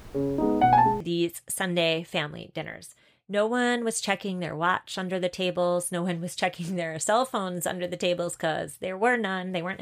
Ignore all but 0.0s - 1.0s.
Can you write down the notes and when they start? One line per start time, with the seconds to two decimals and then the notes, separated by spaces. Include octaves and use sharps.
0.14 C#3
0.38 G#3 B3 D#4
0.61 B2 F#5
0.73 G#5
0.78 A5
0.85 G#3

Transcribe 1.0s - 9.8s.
these Sunday family dinners. No one was checking their watch under the tables. No one was checking their cell phones under the tables because there were none. They weren't